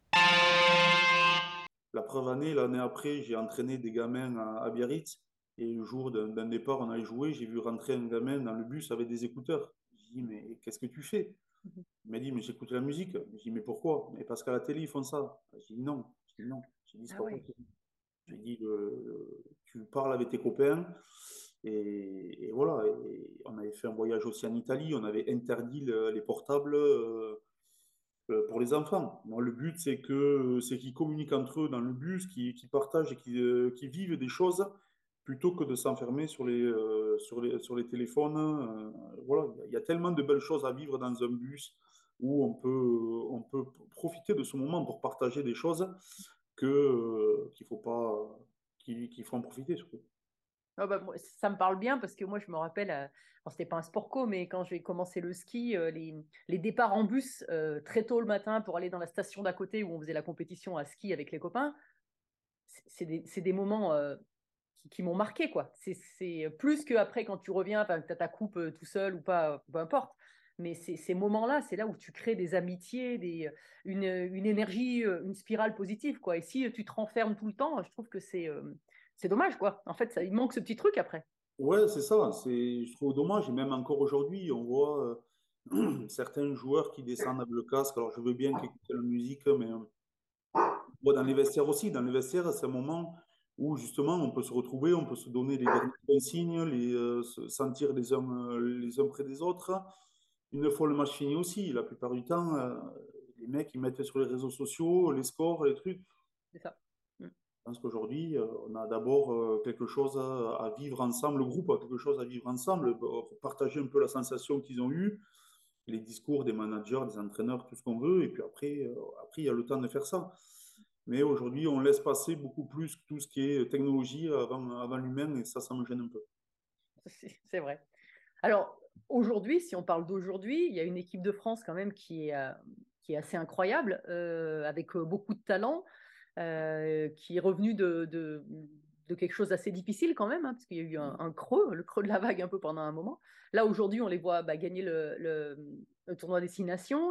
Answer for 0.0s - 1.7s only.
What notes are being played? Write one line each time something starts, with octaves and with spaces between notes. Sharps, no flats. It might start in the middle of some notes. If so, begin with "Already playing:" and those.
C5 A5